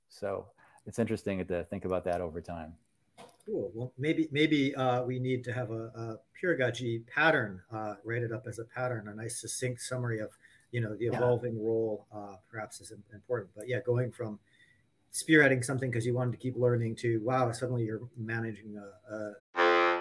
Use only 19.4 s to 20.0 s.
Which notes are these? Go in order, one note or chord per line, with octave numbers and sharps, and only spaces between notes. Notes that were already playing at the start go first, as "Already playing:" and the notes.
F2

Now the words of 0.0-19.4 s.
So it's interesting to think about that over time. Cool. Well, maybe maybe uh, we need to have a, a Peeragogy pattern uh, rated up as a pattern, a nice succinct summary of you know the evolving yeah. role. Uh, perhaps is important, but yeah, going from spearheading something because you wanted to keep learning to wow, suddenly you're managing a, a,